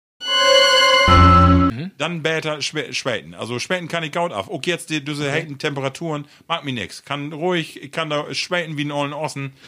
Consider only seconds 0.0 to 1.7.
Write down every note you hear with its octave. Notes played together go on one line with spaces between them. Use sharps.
C5 C#5 C6 F#6
F2 C#4 E6